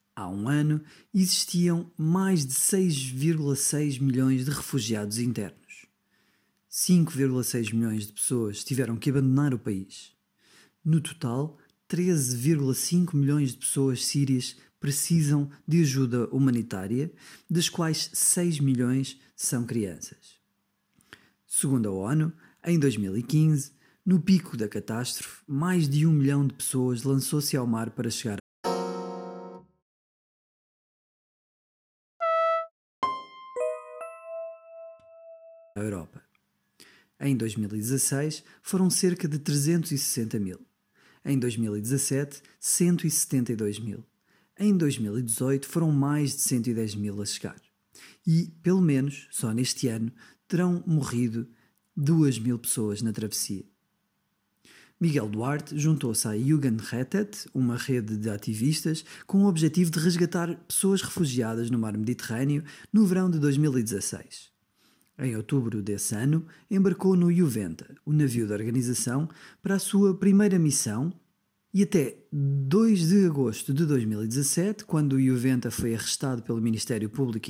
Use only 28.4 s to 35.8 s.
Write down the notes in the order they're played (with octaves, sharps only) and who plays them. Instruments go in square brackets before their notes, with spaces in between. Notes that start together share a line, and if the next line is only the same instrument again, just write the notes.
[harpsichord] F3 F#3 A#3 C4
[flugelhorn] E5
[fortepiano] C6
[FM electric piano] B4 D#5
E5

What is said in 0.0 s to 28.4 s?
há um ano existiam mais de 6,6 milhões de refugiados internos. 5,6 milhões de pessoas tiveram que abandonar o país. No total, 13,5 milhões de pessoas sírias precisam de ajuda humanitária, das quais 6 milhões são crianças. Segundo a ONU, em 2015, no pico da catástrofe, mais de um milhão de pessoas lançou-se ao mar para chegar